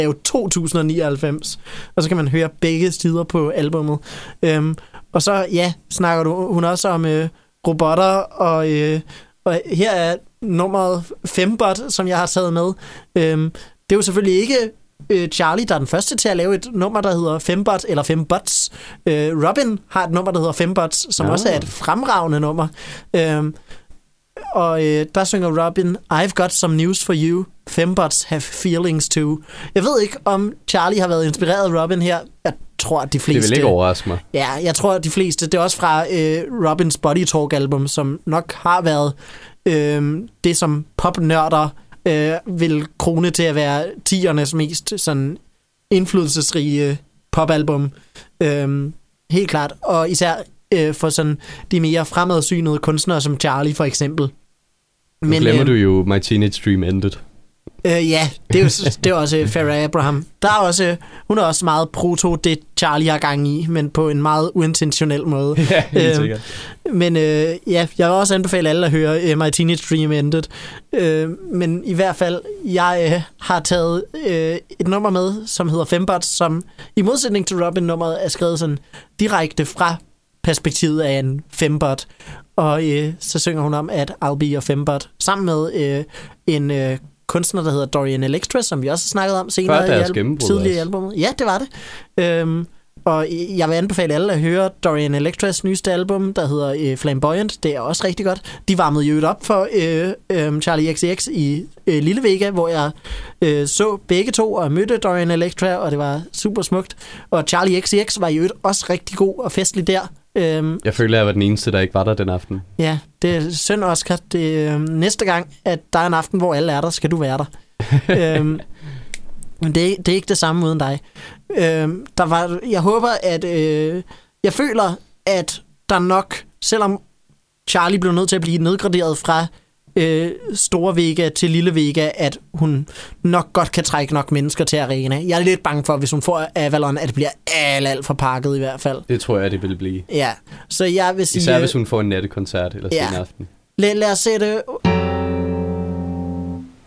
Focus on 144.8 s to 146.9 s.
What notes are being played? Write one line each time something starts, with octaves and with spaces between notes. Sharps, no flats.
F2 F#3 C4 G4 A#5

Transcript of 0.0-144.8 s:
lave 2099, og så kan man høre begge sider på albummet. Øhm, og så, ja, snakker du, hun også om øh, robotter, og, øh, og her er nummeret Fembot, som jeg har taget med. Øhm, det er jo selvfølgelig ikke øh, Charlie, der er den første til at lave et nummer, der hedder Fembot, eller Fembots. Øh, Robin har et nummer, der hedder Fembots, som Nå. også er et fremragende nummer. Øhm, og øh, der synger Robin, I've got some news for you. Fembots have feelings too. Jeg ved ikke, om Charlie har været inspireret af Robin her. Jeg tror, at de Det fleste... vil ikke overraske mig. Ja, jeg tror, at de fleste... Det er også fra øh, Robins Body Talk-album, som nok har været øh, det, som popnørder øh, vil krone til at være tiernes mest sådan indflydelsesrige popalbum. Øh, helt klart. Og især øh, for sådan de mere fremadsynede kunstnere som Charlie for eksempel. Nu glemmer øh, du jo My Teenage Dream Ended. Øh, ja, det er jo det er også Farrah Abraham. Der er også, hun er også meget proto det, Charlie har gang i, men på en meget uintentionel måde. Ja, helt sikkert. Men øh, ja, jeg vil også anbefale alle at høre uh, My Teenage Dream Ended. Øh, men i hvert fald, jeg øh, har taget øh, et nummer med, som hedder Fembots, som i modsætning til Robin-nummeret er skrevet sådan direkte fra perspektivet af en fembot. Og øh, så synger hun om, at I'll be your fembot, sammen med øh, en øh, kunstner, der hedder Dorian Electra, som vi også har snakket om senere i gennembrud tidligere i albumet. Ja, det var det. Øhm, og jeg vil anbefale alle at høre Dorian Electras nyeste album, der hedder øh, Flamboyant. Det er også rigtig godt. De varmede jo op for øh, øh, Charlie XCX i øh, Lille Vega, hvor jeg øh, så begge to og mødte Dorian Electra, og det var super smukt. Og Charlie XCX var jo også rigtig god og festlig der. Øhm, Jeg føler, at jeg var den eneste, der ikke var der den aften. ja, det er synd, Oscar. Det, øh, næste gang, at der er en aften, hvor alle er der, skal du være der. øhm, men det, det er ikke det samme uden dig. Øhm, der var, jeg håber, at... Øh, jeg føler, at der nok, selvom Charlie blev nødt til at blive nedgraderet fra øh, Store Vega til Lille Vega, at hun nok godt kan trække nok mennesker til arena. Jeg er lidt bange for, hvis hun får Avalon, at det bliver alt, alt for pakket i hvert fald. Det tror jeg, det vil blive. Ja, så jeg vil sige... Især hvis hun får en nattekoncert eller Ja. sen aften. Lad, lad os sætte